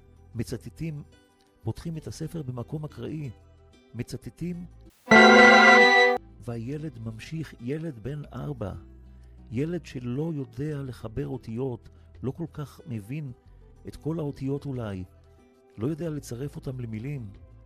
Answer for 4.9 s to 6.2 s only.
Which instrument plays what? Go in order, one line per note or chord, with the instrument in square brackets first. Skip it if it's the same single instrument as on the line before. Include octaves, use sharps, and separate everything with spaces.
[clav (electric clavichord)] A3 F#4 [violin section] B3 G4 [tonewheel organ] C5 F5 [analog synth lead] B6